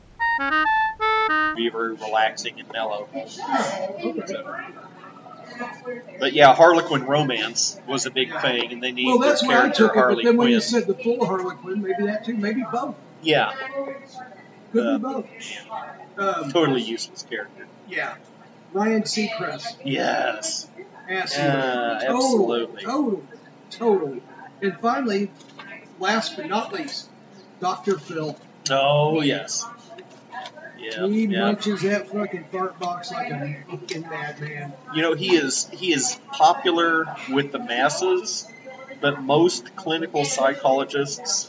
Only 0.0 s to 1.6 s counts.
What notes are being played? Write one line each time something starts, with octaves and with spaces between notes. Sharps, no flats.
A#5
C#4
D#4
A5
A4
D#4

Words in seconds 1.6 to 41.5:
be very relaxing and mellow. So- but yeah, Harlequin romance was a big thing, and they needed Well, that's their why I character took it, but then when Quinn. you said the full Harley Quinn, maybe that too, maybe both. yeah, Could Uh, be both. Um, totally useless character. yeah. Ryan Seacrest, Yes. ass Yeah, eater. absolutely. Totally, totally. And finally, last but not least, Dr. Phil. Oh yes. Yeah. he munches that fucking fart box like a fucking madman. you know he is he is popular with the masses but most clinical psychologists